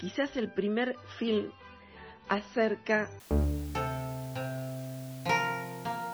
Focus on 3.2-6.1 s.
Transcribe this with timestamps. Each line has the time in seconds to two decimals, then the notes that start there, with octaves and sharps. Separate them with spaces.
3.31 D2
3.75 C3 A4
4.35 C3
5.25 F3 A#4
5.85 A#3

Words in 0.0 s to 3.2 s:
quizás el primer film acerca